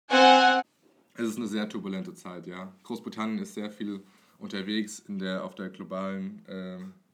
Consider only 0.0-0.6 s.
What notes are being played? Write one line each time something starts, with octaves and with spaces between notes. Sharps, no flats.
C4 F#5 G#5